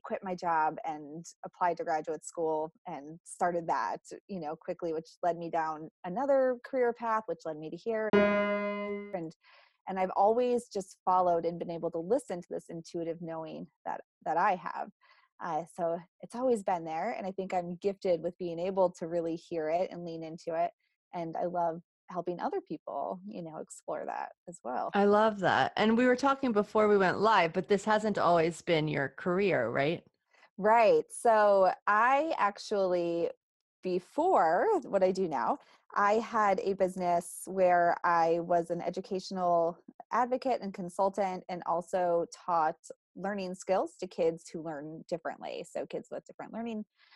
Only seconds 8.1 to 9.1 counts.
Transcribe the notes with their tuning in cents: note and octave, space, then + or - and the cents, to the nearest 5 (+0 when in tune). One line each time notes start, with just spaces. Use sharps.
G#3 -35 D#5 -15